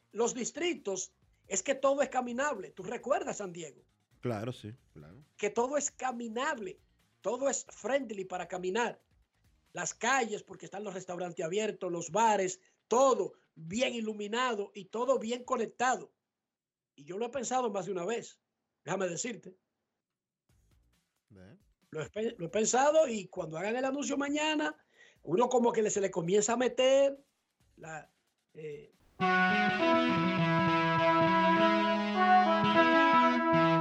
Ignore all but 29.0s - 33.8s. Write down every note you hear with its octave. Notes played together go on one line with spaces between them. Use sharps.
F#3 F#4
G#3
G#3
B3 E4
B3
F#3
E3
F#3
E3 E4
F#3
E3
E3
E3
F#3
G#3
F#4
E4
G#3
B3 E4
C#4
B3
E4
E3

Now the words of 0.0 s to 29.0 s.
Los distritos es que todo es caminable. ¿Tú recuerdas, San Diego? Claro, sí, claro. que todo es caminable, todo es friendly para caminar. Las calles, porque están los restaurantes abiertos, los bares, todo bien iluminado y todo bien conectado. Y yo lo he pensado más de una vez, déjame decirte. Lo he, lo he, pensado y cuando hagan el anuncio mañana, uno como que se le comienza a meter la... Eh,